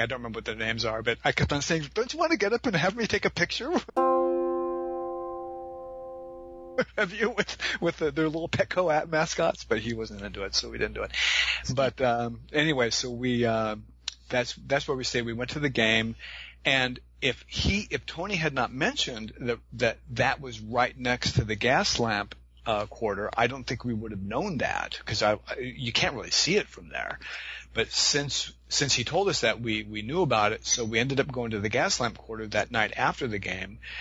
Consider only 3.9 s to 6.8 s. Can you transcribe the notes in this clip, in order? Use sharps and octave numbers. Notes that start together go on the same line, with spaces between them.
C4 F4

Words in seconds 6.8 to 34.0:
of you with, with the, their little Petco at mascots? But he wasn't into it, so we didn't do it. But, um, anyway, so we, um, that's, that's where we stayed. We went to the game and if he, if Tony had not mentioned that, that that was right next to the Gaslamp, uh, quarter, I don't think we would have known that because I, you can't really see it from there. But since since he told us that, we we knew about it, so we ended up going to the Gaslamp quarter that night after the game,